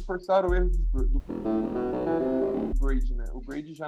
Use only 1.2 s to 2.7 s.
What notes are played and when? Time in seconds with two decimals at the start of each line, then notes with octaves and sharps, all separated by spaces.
1.28 E1
1.44 A2
1.62 E1
1.75 B2
1.93 B1
2.06 E3
2.20 C3
2.41 G#1
2.53 D1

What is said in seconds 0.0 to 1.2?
forçar o erro do,